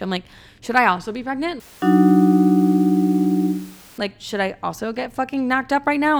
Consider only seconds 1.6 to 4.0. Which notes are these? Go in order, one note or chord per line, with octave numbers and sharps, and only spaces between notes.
F#3 D4 D#4 F#4